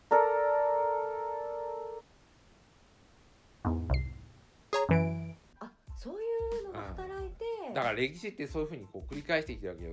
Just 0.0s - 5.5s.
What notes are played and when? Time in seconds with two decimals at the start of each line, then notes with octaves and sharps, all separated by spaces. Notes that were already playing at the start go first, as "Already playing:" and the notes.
0.11 A4 A#4 D5 A#5
3.65 E2 G#2
3.90 C2 C7
4.73 G#4 C#5 A#5
4.89 F#2 E3 D7